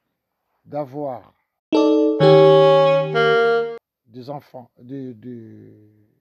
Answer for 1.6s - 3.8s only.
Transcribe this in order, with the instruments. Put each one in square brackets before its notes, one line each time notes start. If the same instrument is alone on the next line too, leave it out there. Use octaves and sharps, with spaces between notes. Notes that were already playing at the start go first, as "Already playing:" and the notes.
[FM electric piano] D#4 A4 D5
[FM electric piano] D#3 G4 [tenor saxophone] C#4
[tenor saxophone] A#3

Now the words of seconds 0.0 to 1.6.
d'avoir